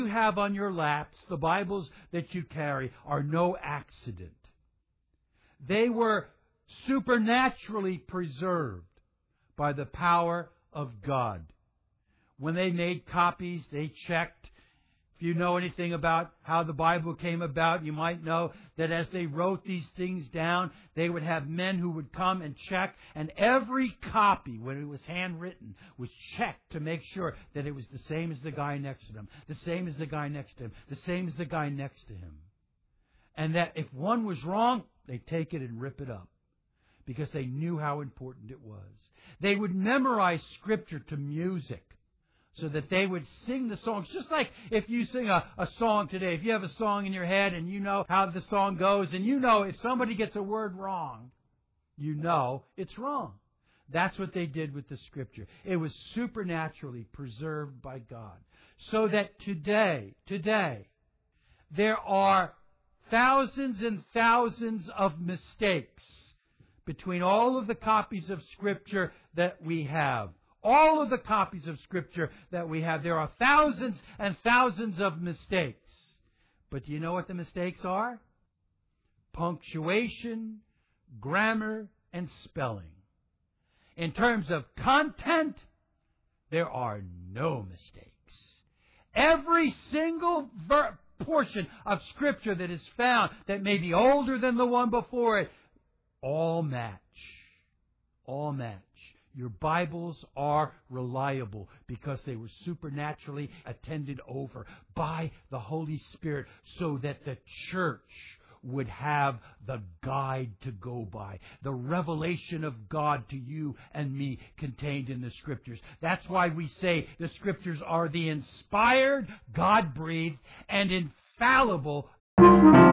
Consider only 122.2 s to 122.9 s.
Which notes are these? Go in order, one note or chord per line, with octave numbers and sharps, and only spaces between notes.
C2 F4
D#4
C3 F3